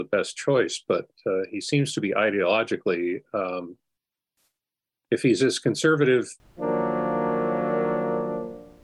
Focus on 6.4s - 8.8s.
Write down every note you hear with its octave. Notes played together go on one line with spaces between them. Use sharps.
D#3 F3 F#3 A#3 D4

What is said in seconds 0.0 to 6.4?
best choice, but uh, he seems to be ideologically, um, if he's as conservative